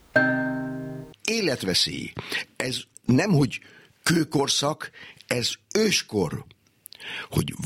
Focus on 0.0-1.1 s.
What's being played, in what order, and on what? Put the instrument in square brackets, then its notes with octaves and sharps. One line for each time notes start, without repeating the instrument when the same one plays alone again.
[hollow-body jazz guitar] C3 D#3 [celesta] D#5 G6